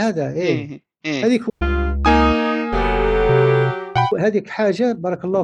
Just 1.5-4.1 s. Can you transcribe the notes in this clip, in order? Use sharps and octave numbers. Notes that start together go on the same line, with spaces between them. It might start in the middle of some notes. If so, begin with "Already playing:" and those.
C#2 G2 F4
A#3 D#4 G#5 D#6
F1 F#3 A3 B3 G4
C3
B2 F#5 G5 B5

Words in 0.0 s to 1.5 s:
هذا إيه. هذيك